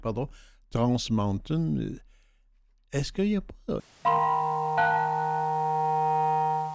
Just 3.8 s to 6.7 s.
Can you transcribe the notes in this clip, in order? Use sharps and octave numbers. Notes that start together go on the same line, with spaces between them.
D#3 F5 B5 C6
F5 A5 F#6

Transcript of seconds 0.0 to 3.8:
pardon, Trans Mountain. Est-ce qu'il n'y a, pas-